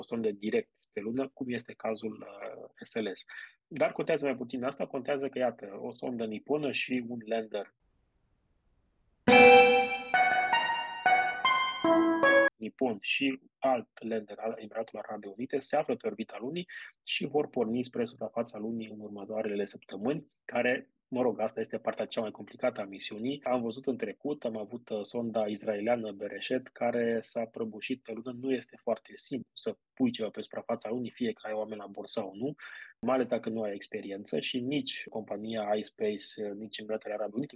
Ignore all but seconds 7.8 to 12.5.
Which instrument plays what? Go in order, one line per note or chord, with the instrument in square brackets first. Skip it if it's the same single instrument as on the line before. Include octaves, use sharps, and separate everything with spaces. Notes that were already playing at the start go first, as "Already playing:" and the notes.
[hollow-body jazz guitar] B3 [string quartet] G5 E6
[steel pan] F#5
F#5
A#5
F#5
C6
E4
C#5